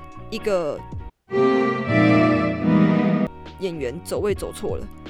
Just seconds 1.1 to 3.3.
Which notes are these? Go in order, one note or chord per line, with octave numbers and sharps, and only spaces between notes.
C3 A3 A#3 G4
F2 A#2 G#3 D#4 D5 E5
E3 G3 G#3 A#3 B3 D#4